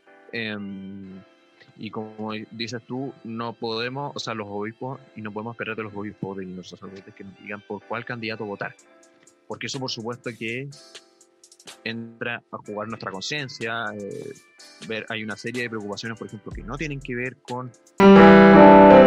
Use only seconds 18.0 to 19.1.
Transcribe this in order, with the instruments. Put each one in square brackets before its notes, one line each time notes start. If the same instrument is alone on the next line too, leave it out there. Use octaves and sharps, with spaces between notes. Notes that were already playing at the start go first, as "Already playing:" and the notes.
Already playing: [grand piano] G3
E3
[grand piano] E3 [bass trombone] D4
[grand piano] C4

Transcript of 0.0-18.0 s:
em, y como dices tú, no podemos, o sea, los obispos, y no podemos esperar de los obispos de los sacerdotes que nos digan por cuál candidato votar. Porque eso, por supuesto, que entra a jugar nuestra conciencia, eh, hay una serie de preocupaciones, por ejemplo, que no tienen que ver con